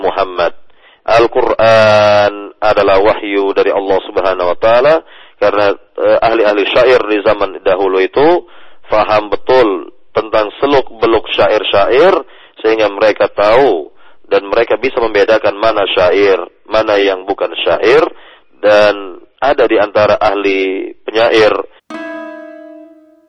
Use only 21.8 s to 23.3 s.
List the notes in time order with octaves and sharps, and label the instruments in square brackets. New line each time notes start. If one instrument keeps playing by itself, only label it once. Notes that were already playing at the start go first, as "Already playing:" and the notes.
[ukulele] D#4 E4